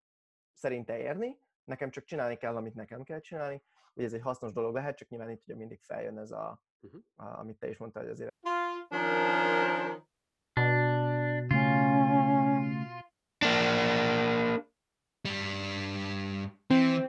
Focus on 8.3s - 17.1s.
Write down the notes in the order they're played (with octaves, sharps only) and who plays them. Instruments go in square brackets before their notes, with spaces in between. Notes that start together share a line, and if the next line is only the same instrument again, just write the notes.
[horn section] F4
D#3 F3 C#4 D4 A#4 C5
[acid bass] B2 [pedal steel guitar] D4
[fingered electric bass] C#3 A3 [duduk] C#4 [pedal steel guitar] F4
[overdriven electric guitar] A#3 D4
[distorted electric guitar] G2 G3
[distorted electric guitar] E3 [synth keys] C4